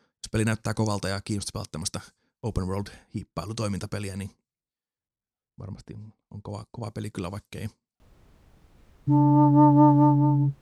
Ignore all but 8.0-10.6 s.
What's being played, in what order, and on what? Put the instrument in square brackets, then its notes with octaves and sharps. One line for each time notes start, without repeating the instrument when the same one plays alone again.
[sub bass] C#3 [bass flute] D4